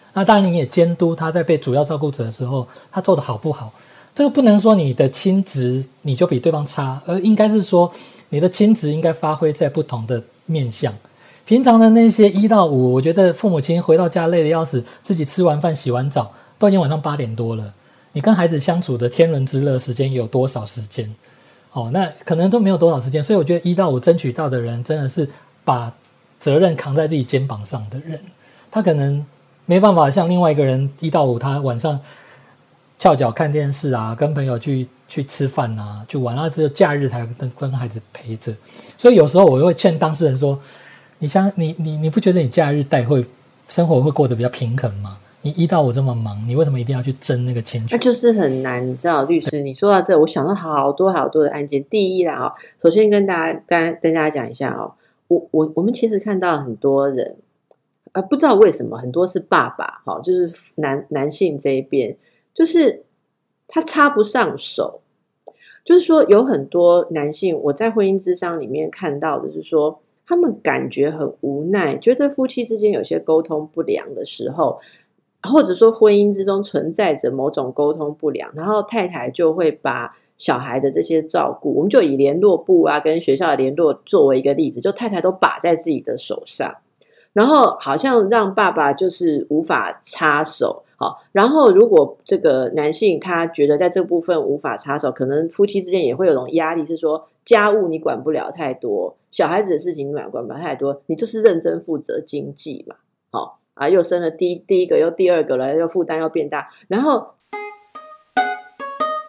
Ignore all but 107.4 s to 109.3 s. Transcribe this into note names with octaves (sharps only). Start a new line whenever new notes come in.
G#4
D#5
G#4 F#5
C#5
D#5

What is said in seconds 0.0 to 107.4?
那当然你也监督他在被主要照顾者的时候，他做的好不好？这个不能说你的亲职你就比对方差，而应该是说你的亲职应该发挥在不同的面向。平常的那些一到五，我觉得父母亲回到家累得要死，自己吃完饭洗完澡都已经晚上八点多了。你跟孩子相处的天伦之乐时间有多少时间？哦，那可能都没有多少时间。所以我觉得一到五争取到的人，真的是把责任扛在自己肩膀上的人。他可能没办法像另外一个人一到五，他晚上翘脚看电视啊，跟朋友去去吃饭啊，去玩啊，只有假日才跟跟孩子陪着。所以有时候我会劝当事人说。你像你你你不觉得你假日带会生活会过得比较平衡吗？你一到五这么忙，你为什么一定要去争那个钱？那就是很难，你知道，律师，你说到这，我想到好多好多的案件。第一啦，哦，首先跟大家跟跟大家讲一下哦，我我我们其实看到很多人，呃，不知道为什么很多是爸爸，哈，就是男男性这一边，就是他插不上手，就是说有很多男性，我在婚姻之商里面看到的是说。他们感觉很无奈，觉得夫妻之间有些沟通不良的时候，或者说婚姻之中存在着某种沟通不良，然后太太就会把小孩的这些照顾，我们就以联络部啊跟学校的联络作为一个例子，就太太都把在自己的手上，然后好像让爸爸就是无法插手。好，然后如果这个男性他觉得在这部分无法插手，可能夫妻之间也会有种压力，是说家务你管不了太多，小孩子的事情你管管不了太多，你就是认真负责经济嘛。好啊，又生了第第一个又第二个了，又负担又变大，然后。